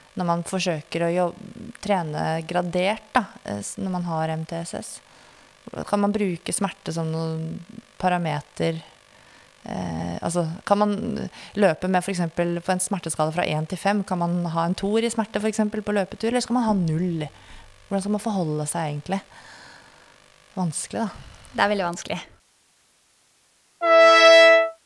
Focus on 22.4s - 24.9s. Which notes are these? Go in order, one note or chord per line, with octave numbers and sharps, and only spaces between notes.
E4 A4 E5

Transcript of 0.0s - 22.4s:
når man forsøker å jobbe, trene gradert, da, eh, når man har MTSS? Kan man bruke smerte som noen parameter? Eh, altså, kan man løpe med f.eks. på en smerteskala fra 1 til 5? Kan man ha en toer i smerte for eksempel, på løpetur, eller skal man ha null? Hvordan skal man forholde seg egentlig? Vanskelig, da. Det er veldig vanskelig.